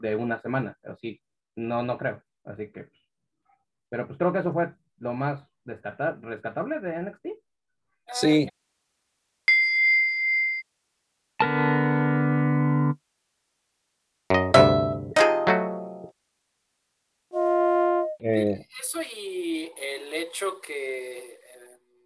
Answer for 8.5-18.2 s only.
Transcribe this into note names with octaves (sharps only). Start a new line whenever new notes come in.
C7
D3 B3 A#4 A5
F#2 D#5
D2 G2 C3 E5
C3 F3 D#4 G#4 D#5
F#3 A3 F#4
F4 D#5